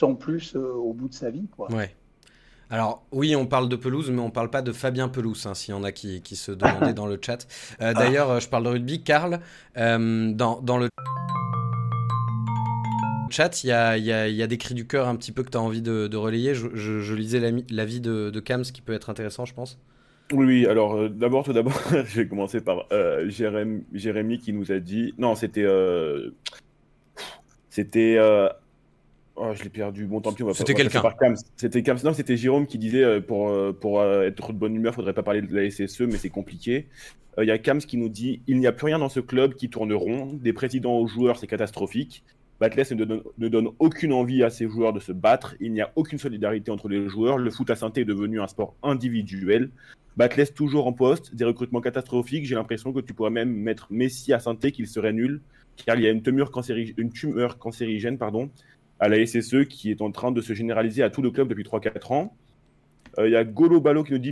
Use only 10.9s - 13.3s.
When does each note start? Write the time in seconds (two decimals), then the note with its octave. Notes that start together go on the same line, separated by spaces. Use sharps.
10.98 C3
11.06 C6
11.16 F3
11.29 C6
11.35 A#2
11.54 A#2
11.73 A#2
11.92 A#2
12.10 A#2 C6
12.28 A3
12.47 A#2 A#5
12.56 A5
12.65 A#2 A#5
12.84 A3 A5
12.92 A#5
12.99 A5
13.03 C#3